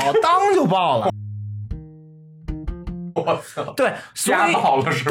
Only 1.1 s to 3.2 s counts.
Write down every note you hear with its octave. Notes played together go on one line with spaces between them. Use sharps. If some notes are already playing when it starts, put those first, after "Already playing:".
Already playing: G#2
D#3
D#3
F3
F3